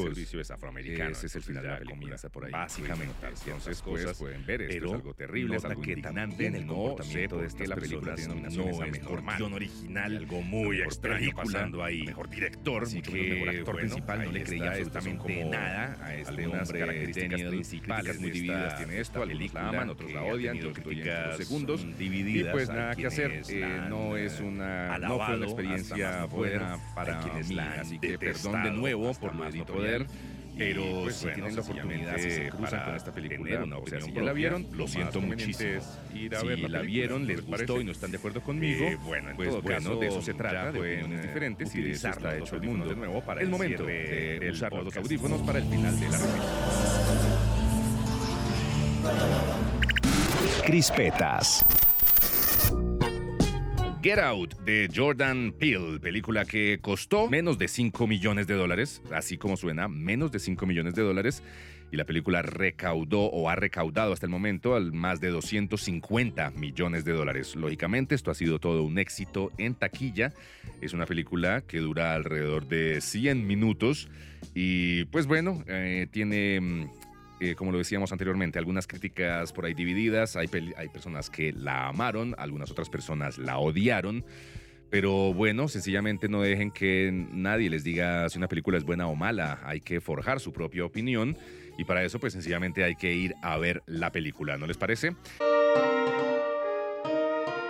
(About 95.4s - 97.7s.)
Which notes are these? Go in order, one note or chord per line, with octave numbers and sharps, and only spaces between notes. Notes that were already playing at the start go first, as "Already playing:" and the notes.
Already playing: D4 A#4
C4
C4
D4
G#4
D#4 A#4
F4